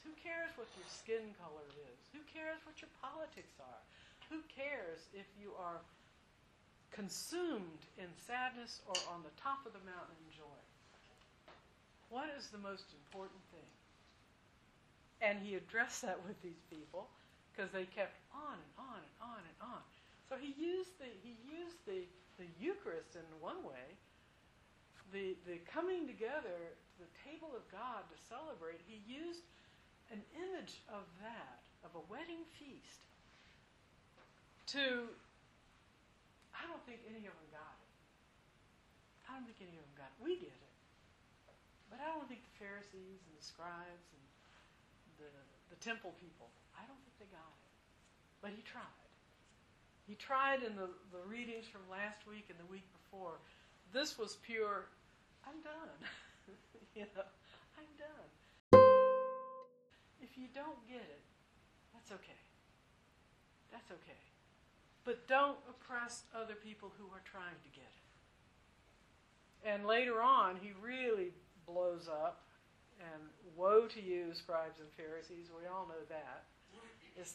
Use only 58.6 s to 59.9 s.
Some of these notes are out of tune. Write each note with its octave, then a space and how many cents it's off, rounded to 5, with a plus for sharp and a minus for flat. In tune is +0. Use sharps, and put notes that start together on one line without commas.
C5 -5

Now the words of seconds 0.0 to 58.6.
Who cares what your skin color is? Who cares what your politics are? Who cares if you are consumed in sadness or on the top of the mountain in joy? What is the most important thing? And he addressed that with these people because they kept on and on and on and on. So he used the he used the, the Eucharist in one way, the the coming together to the table of God to celebrate, he used an image of that, of a wedding feast, to, I don't think any of them got it. I don't think any of them got it. We get it. But I don't think the Pharisees and the scribes and the, the temple people, I don't think they got it. But he tried. He tried in the, the readings from last week and the week before. This was pure, I'm done. you know, I'm done.